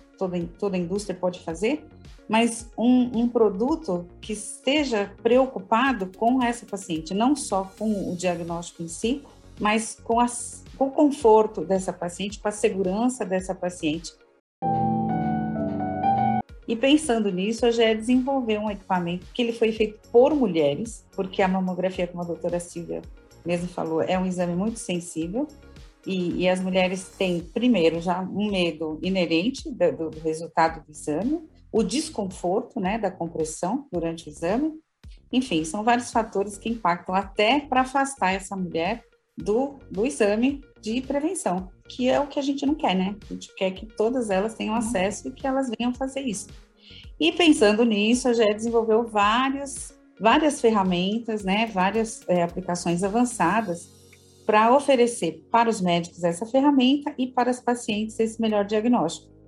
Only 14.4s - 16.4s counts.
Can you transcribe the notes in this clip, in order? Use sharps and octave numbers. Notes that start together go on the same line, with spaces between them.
E2 B2 A3 G5
E2 D3 A3 F#5
G2 D3 G3 E5
F#5
B2 A3 G5
F#5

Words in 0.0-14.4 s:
toda, toda indústria pode fazer, mas um, um, produto que esteja preocupado com essa paciente, não só com o diagnóstico em si, mas com, as, com o conforto dessa paciente, com a segurança dessa paciente.